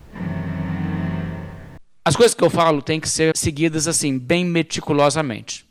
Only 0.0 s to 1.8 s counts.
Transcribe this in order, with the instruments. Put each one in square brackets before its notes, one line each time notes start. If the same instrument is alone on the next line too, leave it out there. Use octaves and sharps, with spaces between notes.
[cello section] F#2 C3 D#3 E3 F#3 A3